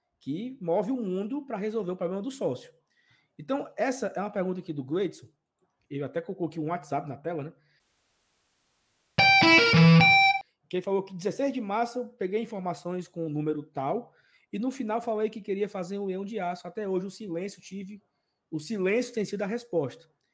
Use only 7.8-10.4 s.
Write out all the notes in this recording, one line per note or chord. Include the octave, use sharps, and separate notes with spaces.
G5
E4
A#4
E3
G5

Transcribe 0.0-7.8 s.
que move o mundo para resolver o problema do sócio. Então, essa é uma pergunta aqui do Gleidson. Eu até coloquei um WhatsApp na tela, né?